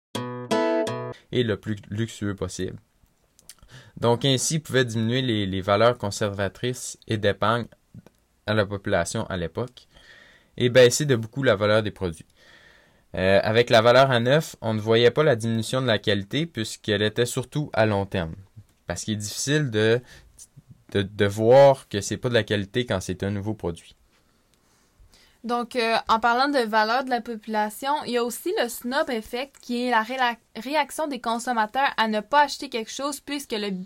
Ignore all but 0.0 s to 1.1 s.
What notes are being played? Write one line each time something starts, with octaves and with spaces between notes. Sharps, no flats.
B2
B3 E4 A4
B2